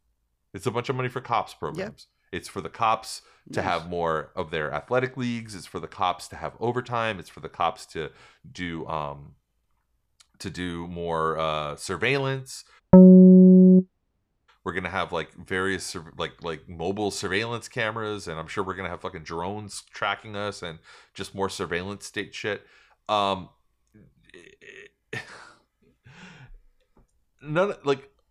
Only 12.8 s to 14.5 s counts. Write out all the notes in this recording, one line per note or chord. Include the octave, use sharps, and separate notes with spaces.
F#3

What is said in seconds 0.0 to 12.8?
It's a bunch of money for cops programs. It's for the cops to Nice. have more of their athletic leagues. It's for the cops to have overtime. It's for the cops to do um to do more uh surveillance.